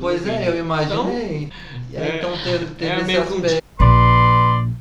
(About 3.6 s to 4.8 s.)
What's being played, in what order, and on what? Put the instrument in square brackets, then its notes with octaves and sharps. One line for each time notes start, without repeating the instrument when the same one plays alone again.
[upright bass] A#1 [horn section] B4 D5 C6